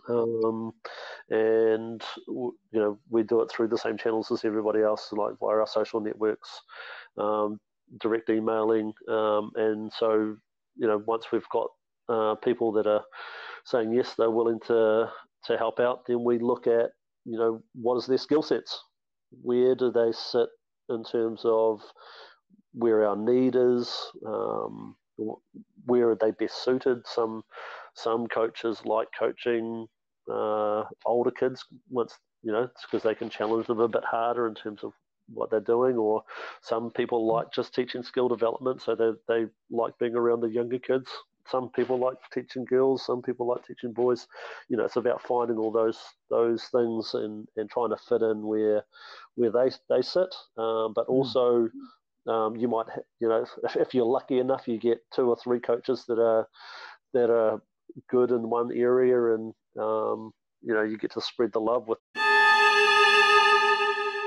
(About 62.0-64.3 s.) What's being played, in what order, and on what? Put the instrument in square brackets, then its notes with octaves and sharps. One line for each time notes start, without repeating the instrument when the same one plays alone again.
[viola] G#4 A5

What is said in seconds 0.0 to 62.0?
Um, and you know we do it through the same channels as everybody else, like via our social networks, um, direct emailing, um, and so you know once we've got uh, people that are saying yes, they're willing to to help out, then we look at you know what is their skill sets, where do they sit in terms of where our need is. Um, where are they best suited? Some some coaches like coaching uh, older kids once you know it's because they can challenge them a bit harder in terms of what they're doing, or some people like just teaching skill development, so they they like being around the younger kids. Some people like teaching girls, some people like teaching boys. You know, it's about finding all those those things and, and trying to fit in where where they they sit, um, but hmm. also um, you might, you know, if, if, you're lucky enough, you get two or three coaches that are that are good in one area, and um, you know, you get to spread the love with